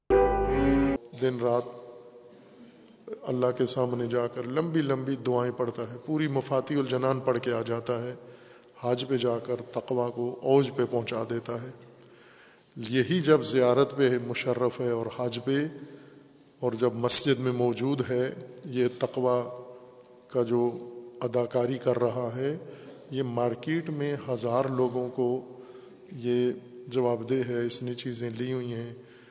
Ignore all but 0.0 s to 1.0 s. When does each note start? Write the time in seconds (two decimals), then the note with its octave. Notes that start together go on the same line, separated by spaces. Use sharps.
0.10 G#1 G4 B4
0.47 G1 C#3 B3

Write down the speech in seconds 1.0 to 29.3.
دن رات اللہ کے سامنے جا کر لمبی لمبی دعائیں پڑھتا ہے۔ پوری مفاتی الجنان پڑھ کے آ جاتا ہے۔ حج پہ جا کر تقوا کو اوج پہ پہنچا دیتا ہے۔ یہی جب زیارت پہ مشرف ہے اور حج پہ، اور جب مسجد میں موجود ہے، یہ تقوا کا جو اداکاری کر رہا ہے، یہ مارکیٹ میں ہزار لوگوں کو یہ جواب دہ ہے، اس نے چیزیں لی ہوئی ہیں،